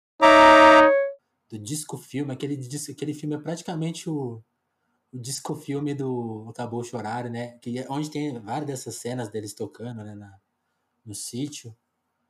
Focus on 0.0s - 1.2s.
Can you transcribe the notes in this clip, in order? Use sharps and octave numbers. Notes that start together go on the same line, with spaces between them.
D#4 C#5 E5 A#5 D6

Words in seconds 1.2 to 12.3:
do disco filme. Aquele, aquele filme é praticamente o, o disco filme do Acabou Chorar, né? Que é onde tem várias dessas cenas deles tocando, né? Na, no sítio.